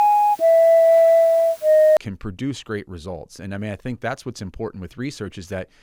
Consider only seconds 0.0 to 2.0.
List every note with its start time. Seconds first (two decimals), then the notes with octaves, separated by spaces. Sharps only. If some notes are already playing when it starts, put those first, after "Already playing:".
Already playing: G#5
0.40 E5
1.62 D#5